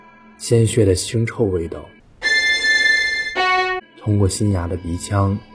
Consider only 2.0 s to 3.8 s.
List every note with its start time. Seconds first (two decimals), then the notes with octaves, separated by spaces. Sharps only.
2.24 A6 C7
3.36 F#4